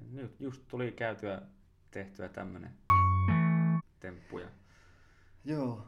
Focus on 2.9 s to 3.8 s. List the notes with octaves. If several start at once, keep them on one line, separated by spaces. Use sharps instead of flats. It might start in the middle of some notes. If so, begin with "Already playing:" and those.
Already playing: F#2 C#6
E3 A3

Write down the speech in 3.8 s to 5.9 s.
temppu. Ja, Joo.